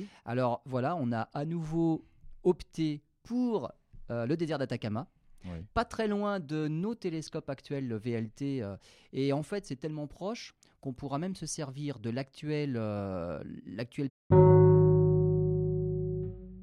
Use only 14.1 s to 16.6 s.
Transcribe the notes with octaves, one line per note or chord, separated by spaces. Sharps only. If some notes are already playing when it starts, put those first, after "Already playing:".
G#1 F#3